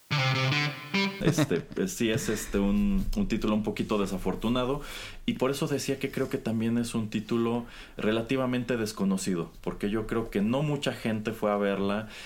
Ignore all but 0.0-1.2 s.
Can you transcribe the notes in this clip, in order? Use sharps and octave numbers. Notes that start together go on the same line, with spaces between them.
D3
C3
C3
D3
G3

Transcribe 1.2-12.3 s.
Este, eh, sí es este un, un título un poquito desafortunado. Y por eso decía que creo que también es un título relativamente desconocido. Porque yo creo que no mucha gente fue a verla.